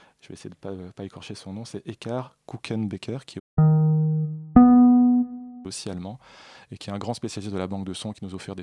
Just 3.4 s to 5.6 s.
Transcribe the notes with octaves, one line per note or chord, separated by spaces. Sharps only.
D#3
B3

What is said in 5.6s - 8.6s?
aussi allemand et qui est un grand spécialiste de la banque de son, qui nous offre des